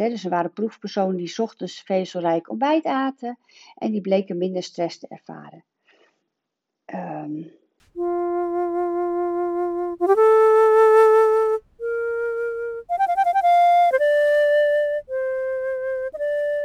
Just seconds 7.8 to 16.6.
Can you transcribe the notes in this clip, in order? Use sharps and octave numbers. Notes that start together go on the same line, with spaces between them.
F4
F4
G4
A4
A#4
F5
G5
F5
G5
F5
G5
F5
C5
D5
C5
D#5
D5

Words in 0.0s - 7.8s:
Hè? Dus er waren proefpersonen die ochtends vezelrijk ontbijt aten en die bleken minder stress te ervaren. Um,